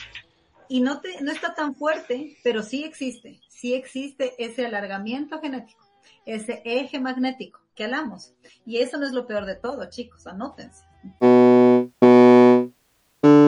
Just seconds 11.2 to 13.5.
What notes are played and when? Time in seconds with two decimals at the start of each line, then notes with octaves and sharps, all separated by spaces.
11.21 B2
12.02 B2
13.23 D3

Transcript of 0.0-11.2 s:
Y no te, no está tan fuerte, pero sí existe. Sí existe ese alargamiento genético, ese eje magnético que hablamos. Y eso no es lo peor de todo, chicos, anótense.